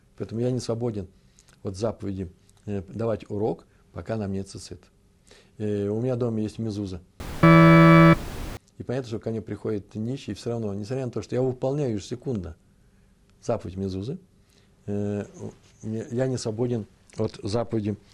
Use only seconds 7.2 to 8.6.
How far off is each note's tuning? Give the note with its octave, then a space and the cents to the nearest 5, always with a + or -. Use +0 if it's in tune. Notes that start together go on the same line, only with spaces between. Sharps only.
E3 +0 D5 -35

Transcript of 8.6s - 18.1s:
И понятно, что ко мне приходит нищий, и все равно, несмотря на то, что я выполняю ежесекундно заповедь мезузы, э, я не свободен от заповеди